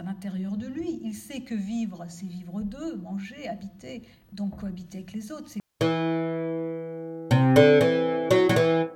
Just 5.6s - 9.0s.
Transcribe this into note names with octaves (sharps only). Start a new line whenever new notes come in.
E3
C3
D3
E3
F#3
F#3
E3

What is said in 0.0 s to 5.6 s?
l'intérieur de lui. Il sait que vivre, c'est vivre d'eux, manger, habiter, donc cohabiter avec les autres, c'est